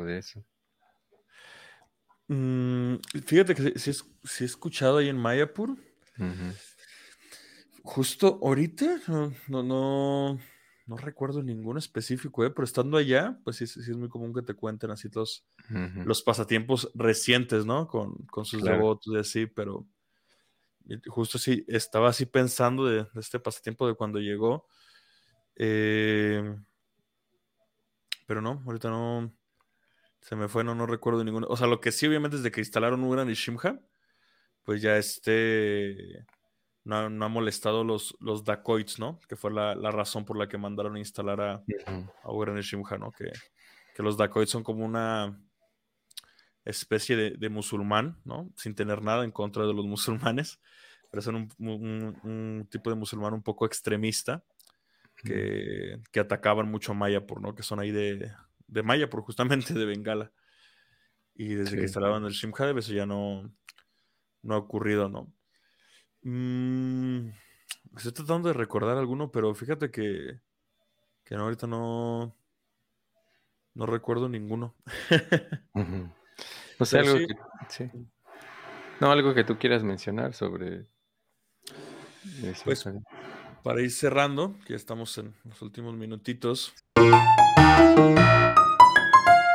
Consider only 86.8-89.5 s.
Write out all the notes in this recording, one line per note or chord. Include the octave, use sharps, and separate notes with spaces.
A#2
A5
G#5
D#2
E4
D#3
A#1
D#6
B5
G#6
C6
F5